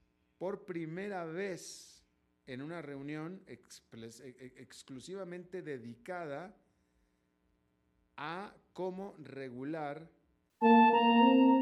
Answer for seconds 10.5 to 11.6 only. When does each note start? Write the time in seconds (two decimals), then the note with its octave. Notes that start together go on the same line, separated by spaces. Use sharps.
10.61 A#3 A5
10.93 A#3 A#5
11.23 C4